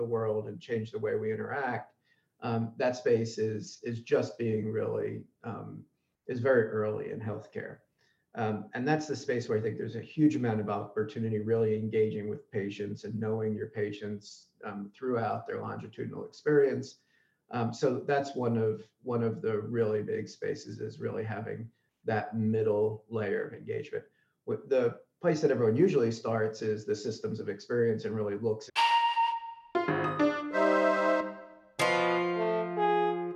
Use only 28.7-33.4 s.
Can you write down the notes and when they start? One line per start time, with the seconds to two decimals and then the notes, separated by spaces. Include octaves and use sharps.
28.77 A#5
29.75 F4
29.88 G#1
30.04 D#6
30.19 D4
30.51 G3 D#4 C5 E5
31.79 B2 F3 F4
32.36 A3
32.77 G#4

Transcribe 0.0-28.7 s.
the world and changed the way we interact um, that space is is just being really um, is very early in healthcare. Um, and that's the space where i think there's a huge amount of opportunity really engaging with patients and knowing your patients um, throughout their longitudinal experience. Um, so that's one of one of the really big spaces is really having that middle layer of engagement. With the place that everyone usually starts is the systems of experience and really looks